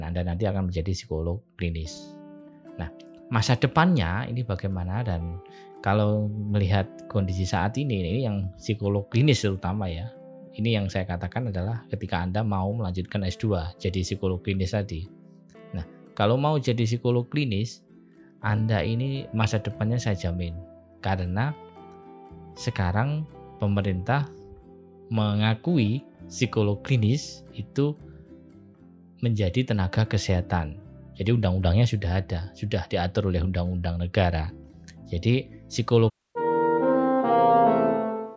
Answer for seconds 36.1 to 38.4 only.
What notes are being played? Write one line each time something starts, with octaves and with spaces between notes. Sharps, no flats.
E2 D3 A#4
C4
E2 C3 E3 A#3
A3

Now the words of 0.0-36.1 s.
Anda nanti akan menjadi psikolog klinis. Nah, masa depannya ini bagaimana dan kalau melihat kondisi saat ini ini yang psikolog klinis terutama ya ini yang saya katakan adalah ketika Anda mau melanjutkan S2 jadi psikolog klinis tadi. Nah, kalau mau jadi psikolog klinis, Anda ini masa depannya saya jamin. Karena sekarang pemerintah mengakui psikolog klinis itu menjadi tenaga kesehatan. Jadi undang-undangnya sudah ada, sudah diatur oleh undang-undang negara. Jadi psikolog